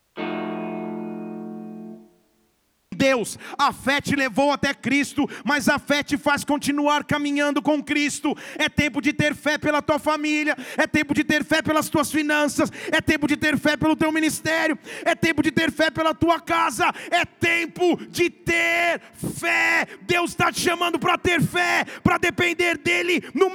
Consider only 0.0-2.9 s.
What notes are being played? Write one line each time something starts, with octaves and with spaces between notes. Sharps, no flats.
F3 A3 D#4 F#4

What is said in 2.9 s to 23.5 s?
Deus. A fé te levou até Cristo, mas a fé te faz continuar caminhando com Cristo. É tempo de ter fé pela tua família, é tempo de ter fé pelas tuas finanças, é tempo de ter fé pelo teu ministério, é tempo de ter fé pela tua casa, é tempo de ter fé. Deus está te chamando para ter fé, para depender dEle no